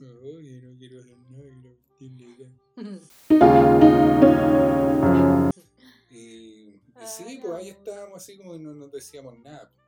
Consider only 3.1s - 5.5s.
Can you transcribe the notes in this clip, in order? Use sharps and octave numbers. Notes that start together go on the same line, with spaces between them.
D#4
D#2 C#3 G#3 F4
D#4
C#4
F#2 C#3 F3